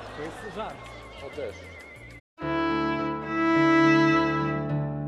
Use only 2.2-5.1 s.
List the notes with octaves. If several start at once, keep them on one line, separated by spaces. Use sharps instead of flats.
D2 E4
A3
D2
A3 E4
D3
A3
D2
G3
D3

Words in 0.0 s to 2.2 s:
To jest żart. O deszcz.